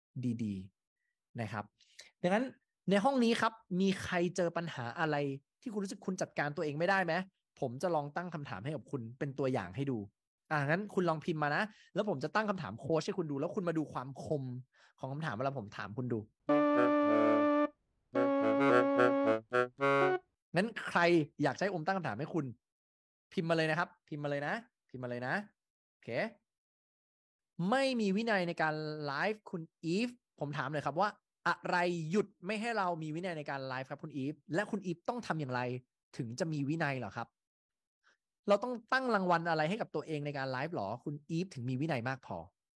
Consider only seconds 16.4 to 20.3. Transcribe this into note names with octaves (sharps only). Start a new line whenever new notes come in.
D3 D4
B2
A2
B2 C#4
A2
C#3
B2
B2
A2
B2
C#3
F#4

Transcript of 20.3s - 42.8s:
งั้นใครอยากใช้อมตั้งคำถามให้คุณพิมพ์มาเลยนะครับ พิมพ์มาเลยนะพิมพ์มาเลยนะโอเคไม่มีวินัยในการไลฟ์คุณอีฟผมถามเลยครับว่าอะไรหยุดไม่ให้เรามีวินัยในการไลฟ์ครับคุณอีฟและคุณอีฟต้องทำอย่างไรถึงจะมีวินัยเหรอครับเราต้องตั้งรางวัลอะไรให้กับตัวเองในการไลฟ์หรอ คุณอีฟถึงมีวินัยมากพอ